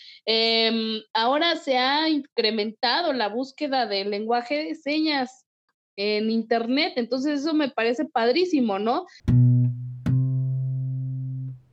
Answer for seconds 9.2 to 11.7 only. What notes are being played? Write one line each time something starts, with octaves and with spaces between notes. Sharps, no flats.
B2
C3